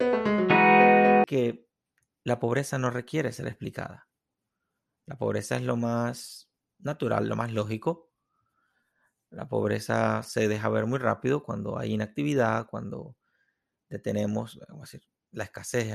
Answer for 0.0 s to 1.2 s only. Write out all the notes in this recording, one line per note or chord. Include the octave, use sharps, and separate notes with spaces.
B3
A3
G#3
F#3
E3 G#3 D#4 F#4 B4
B3
B3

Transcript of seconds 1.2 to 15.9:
que la pobreza no requiere ser explicada. La pobreza es lo más natural, lo más lógico. La pobreza se deja ver muy rápido cuando hay inactividad, cuando detenemos, decir, la escasez es